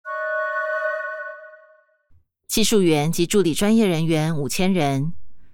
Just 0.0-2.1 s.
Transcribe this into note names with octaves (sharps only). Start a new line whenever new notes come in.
D5 D#5 C#6 F#6